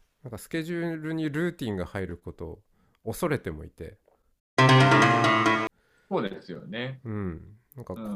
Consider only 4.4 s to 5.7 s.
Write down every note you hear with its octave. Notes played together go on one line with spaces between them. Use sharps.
C3
C3
G2
A2
A#2
A2
A2